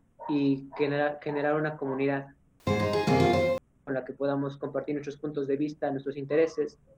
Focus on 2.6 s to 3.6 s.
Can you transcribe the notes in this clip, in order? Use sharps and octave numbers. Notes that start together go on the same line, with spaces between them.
G#2 G#3 C5
D#4
G#4
F2 C3 D#3 A#3 G#4
F4
C5